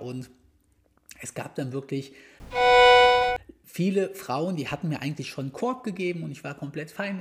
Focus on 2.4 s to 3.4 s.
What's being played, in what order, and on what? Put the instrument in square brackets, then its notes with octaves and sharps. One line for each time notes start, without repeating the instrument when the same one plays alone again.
[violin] B4 F#5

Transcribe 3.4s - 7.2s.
viele Frauen, die hatten mir eigentlich schon einen Korb gegeben und ich war komplett fein